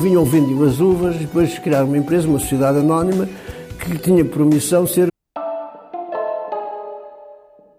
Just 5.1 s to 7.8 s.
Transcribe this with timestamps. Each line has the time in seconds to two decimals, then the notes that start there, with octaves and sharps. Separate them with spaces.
5.36 D4 E5
5.93 F4
6.12 A4 C5 D#5 E5
6.52 G#4 D5